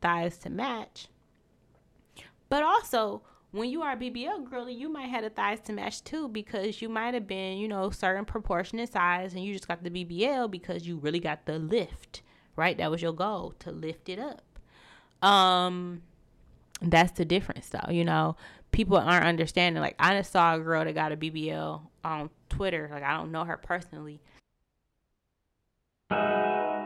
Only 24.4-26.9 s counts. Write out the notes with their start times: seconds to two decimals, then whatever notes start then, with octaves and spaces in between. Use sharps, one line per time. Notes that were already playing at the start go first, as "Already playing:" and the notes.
26.11 G#3 D#4 F#4 B4 E5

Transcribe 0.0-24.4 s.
thighs to match. But also, when you are a BBL girly, you might have the thighs to match too because you might have been, you know, certain proportion proportionate size and you just got the BBL because you really got the lift, right? That was your goal to lift it up. Um that's the difference though, you know. People aren't understanding. Like I just saw a girl that got a BBL on Twitter. Like I don't know her personally,